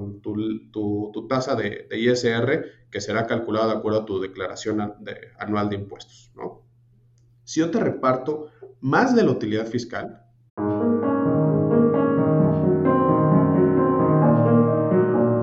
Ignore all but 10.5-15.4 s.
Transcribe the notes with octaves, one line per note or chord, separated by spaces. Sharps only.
G#2
A#3
C#4
D#3
G#2
A#3
C#4
D#3
F#2
F#3
C4
D#3
F#2
F#3
C4
D#3
A#2
A#3
D#4
F#3
A#2